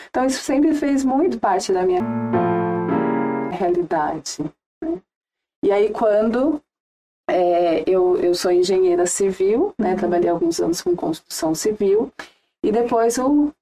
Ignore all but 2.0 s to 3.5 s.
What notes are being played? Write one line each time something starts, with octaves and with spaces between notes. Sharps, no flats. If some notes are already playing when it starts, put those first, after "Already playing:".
Already playing: A#2 A3
A2 F3 A3 F4
C#3 G3 A#3 E4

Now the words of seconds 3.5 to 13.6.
realidade. Né? E aí, quando é, eu, eu sou engenheira civil, né? Trabalhei alguns anos com construção civil. E depois o,